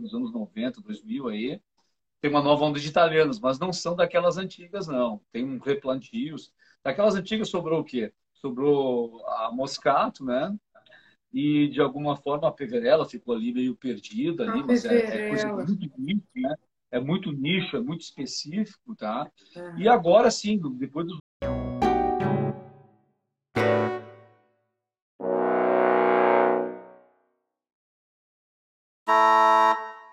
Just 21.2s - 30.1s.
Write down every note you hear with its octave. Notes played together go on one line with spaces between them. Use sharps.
C2 B2 C#5
A#1 D#4 F#4 G4 G5
A2 C#3 G3 G#3
A2 C#3 D4 F#4 G4 A#4 B4
B1 F#2
A3 E4 A#5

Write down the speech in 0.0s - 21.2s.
dos anos 90, 2000 aí, tem uma nova onda de italianos, mas não são daquelas antigas, não. Tem um replantios. Daquelas antigas sobrou o quê? Sobrou a Moscato, né? E de alguma forma a Peverella ficou ali meio perdida ali, mas é, é, coisa muito nicho, né? É muito nicho, é muito específico, tá? Uhum. E agora sim, depois dos